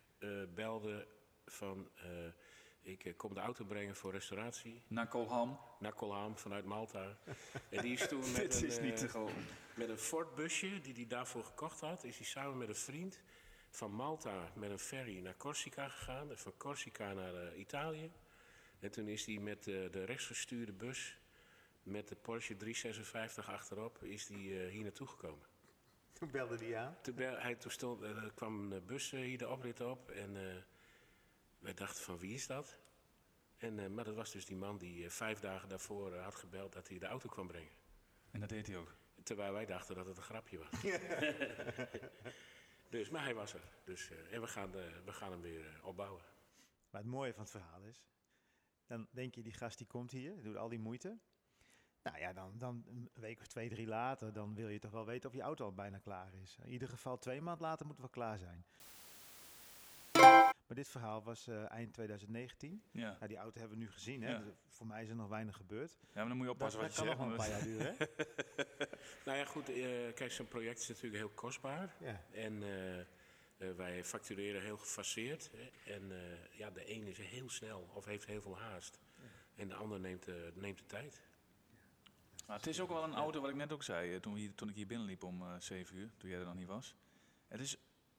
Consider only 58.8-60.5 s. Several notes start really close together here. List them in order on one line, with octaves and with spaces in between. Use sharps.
E4 C5 G5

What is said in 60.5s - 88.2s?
Maar dit verhaal was eh, eind 2019. Ja. Nou, die auto hebben we nu gezien. Hè? Ja. Dus voor mij is er nog weinig gebeurd. ja, maar dan moet je Dat, oppassen dat wat je kan nog zegt. wel een paar jaar duren. Hè? Nou ja, goed. eh, kijk, zo'n project is natuurlijk heel kostbaar. Ja. En wij factureren heel gefaseerd. En eh, ja, de een is heel snel of heeft heel veel haast. En de ander neemt, eh, neemt de tijd. Maar het is ook wel een auto, wat ik net ook zei, eh, toen, hier, toen ik hier binnenliep om eh 7 uur, toen jij er nog niet was. Het is,